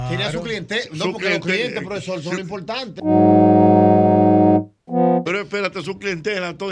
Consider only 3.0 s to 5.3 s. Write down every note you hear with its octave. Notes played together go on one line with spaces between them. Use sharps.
G#2 F#3 D#4
F3 B3